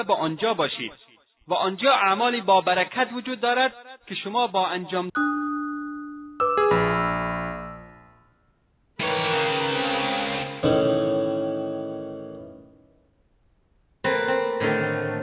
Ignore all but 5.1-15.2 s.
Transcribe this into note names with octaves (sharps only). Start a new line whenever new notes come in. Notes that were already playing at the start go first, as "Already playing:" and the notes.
D4 D#6 F#6
B4 D6 E6
G#4
A#1 B5
D#3 E3 A#4 B4 C#5
C#2 C#3
C4
A2 D#3 E3 C#4
A3 A#3 C4 B4
C4
A2 D3 D#3 A3